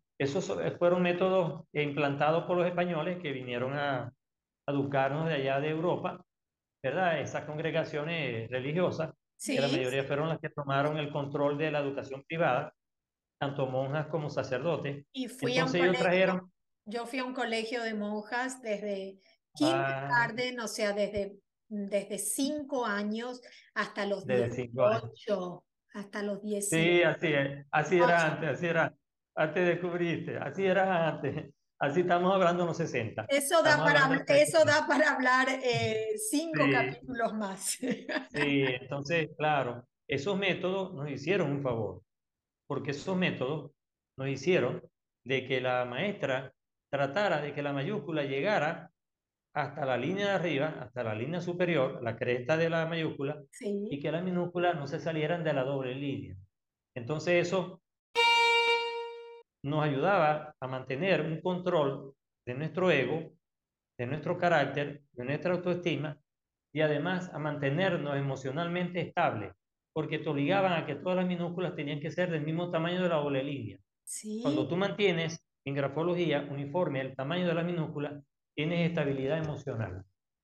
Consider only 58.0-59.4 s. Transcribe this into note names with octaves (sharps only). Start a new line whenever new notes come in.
A#4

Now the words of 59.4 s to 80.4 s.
nos ayudaba a mantener un control de nuestro ego, de nuestro carácter, de nuestra autoestima y además a mantenernos emocionalmente estables, porque te obligaban a que todas las minúsculas tenían que ser del mismo tamaño de la doble línea. Cuando tú mantienes en grafología uniforme el tamaño de la minúscula, tienes estabilidad emocional,